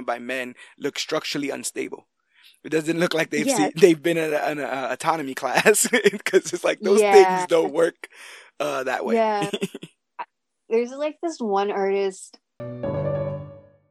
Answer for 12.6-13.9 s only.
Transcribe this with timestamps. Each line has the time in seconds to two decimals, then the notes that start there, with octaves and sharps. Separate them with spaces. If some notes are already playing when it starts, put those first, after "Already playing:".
Already playing: B2 D5
12.83 G1 G2 D3 C#5
12.94 C#5
13.05 D5
13.15 C#5